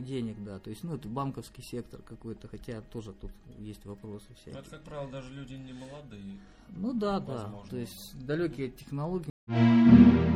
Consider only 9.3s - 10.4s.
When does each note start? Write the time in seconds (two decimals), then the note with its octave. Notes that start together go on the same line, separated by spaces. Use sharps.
9.47 A#2 A#3 E4
9.84 E2 B2 G3 A#3